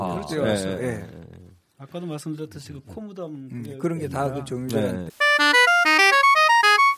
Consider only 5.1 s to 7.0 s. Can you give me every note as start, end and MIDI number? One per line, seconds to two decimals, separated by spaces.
5.20 5.34 74
5.39 5.50 62
5.53 5.64 71
5.67 5.85 77
5.85 5.96 63
5.99 6.09 67
6.12 6.19 73
6.23 6.31 85
6.35 6.45 75
6.49 6.61 82
6.63 6.77 68
6.78 6.90 85